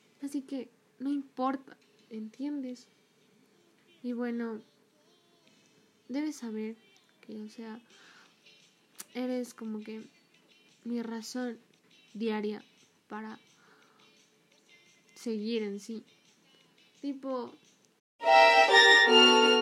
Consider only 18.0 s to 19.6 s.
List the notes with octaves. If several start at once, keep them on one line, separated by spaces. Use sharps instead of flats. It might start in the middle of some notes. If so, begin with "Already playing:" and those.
A#4 E5 G5
G4 A#4 A6 A#6
B3 F#4 A4 F6